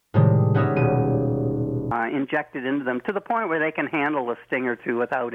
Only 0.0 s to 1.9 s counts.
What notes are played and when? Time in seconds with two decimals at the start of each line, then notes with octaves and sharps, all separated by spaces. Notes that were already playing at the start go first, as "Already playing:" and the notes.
0.14 A2 C3 D#3 G3 G#3
0.54 G3 B3 C#4 D#4 G#4 E5
0.76 D#1 B2 D#7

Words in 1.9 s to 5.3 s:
injected into them to the point where they can handle a sting or two without